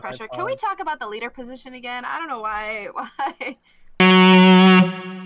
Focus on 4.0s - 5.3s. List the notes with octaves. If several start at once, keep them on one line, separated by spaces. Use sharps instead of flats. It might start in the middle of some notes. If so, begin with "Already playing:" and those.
Already playing: F#3